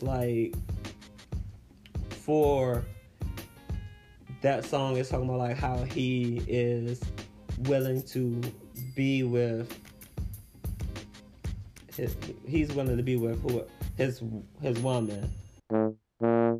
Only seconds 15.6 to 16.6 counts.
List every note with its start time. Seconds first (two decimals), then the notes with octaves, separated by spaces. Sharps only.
15.71 A2
16.22 A#2